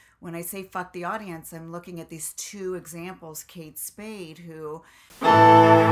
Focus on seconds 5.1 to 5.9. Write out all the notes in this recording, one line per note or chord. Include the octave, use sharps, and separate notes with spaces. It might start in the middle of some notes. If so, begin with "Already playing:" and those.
A2 E3 A4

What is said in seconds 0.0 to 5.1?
when I say fuck the audience, I'm looking at these two examples Kate Spade, who